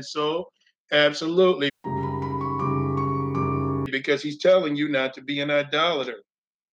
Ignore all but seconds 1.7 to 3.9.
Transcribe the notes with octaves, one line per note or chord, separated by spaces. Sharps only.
F#2 C#3 G3 A#5
B5
B5
C#6
F#2 C#3 G3 D6
C#6
F#2 C#3 G3 D6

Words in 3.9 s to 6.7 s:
because he's telling you not to be an idolater.